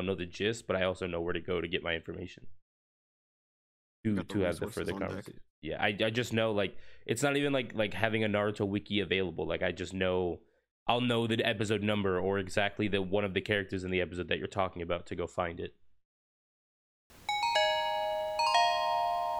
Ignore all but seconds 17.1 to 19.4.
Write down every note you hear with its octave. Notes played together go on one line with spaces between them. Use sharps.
G#5
A#5
D#5 G#5
A#5
C6
F5 A#5